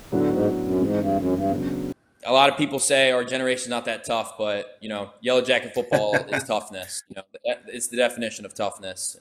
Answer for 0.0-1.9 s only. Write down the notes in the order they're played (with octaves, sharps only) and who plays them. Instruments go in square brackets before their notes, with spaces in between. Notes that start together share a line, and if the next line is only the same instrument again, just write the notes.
[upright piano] A2 F#3 B3 D4 F#4 [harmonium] D3
[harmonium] G#2
F#2
[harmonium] G#2 [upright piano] E3 G#3 C4
[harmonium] G2
F#2
G2
[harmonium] F#2 [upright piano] C#3 F#3 B3 D4
[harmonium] F#2